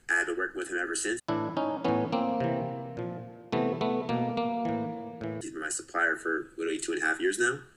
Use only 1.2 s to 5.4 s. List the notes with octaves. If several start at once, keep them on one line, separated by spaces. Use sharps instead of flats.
A2 E3 D4 E4
C#4 D#4
A2 E3 B3 C#4
A#3 C4
C3 E3
A#2 F3
C3 E3 A3 B3
A3 B3
B2 A#3
A#3
A2 E3
A2 E3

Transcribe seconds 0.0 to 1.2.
I've been working with him ever since.